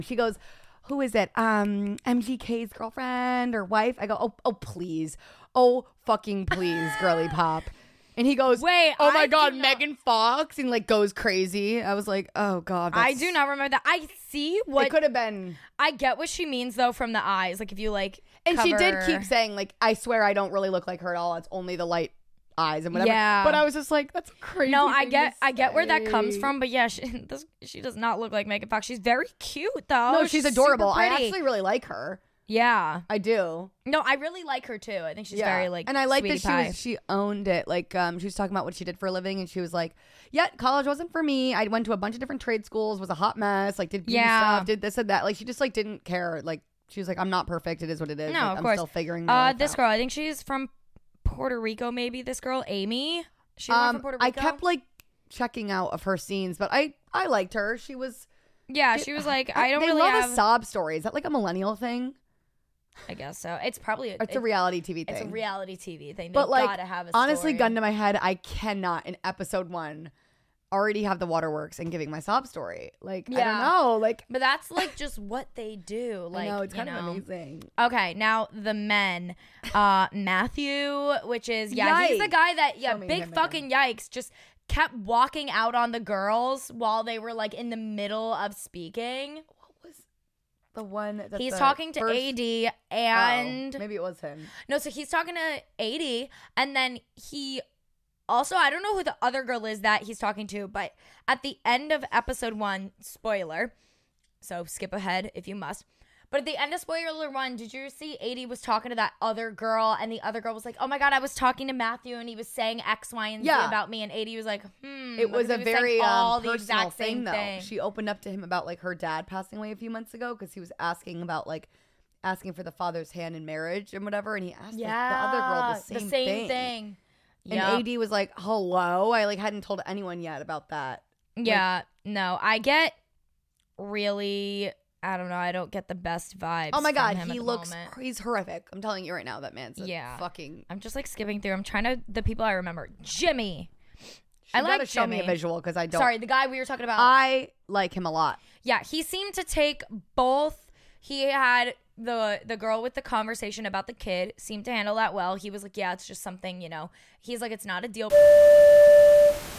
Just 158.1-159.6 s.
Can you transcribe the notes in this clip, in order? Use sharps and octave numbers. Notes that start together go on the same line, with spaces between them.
D5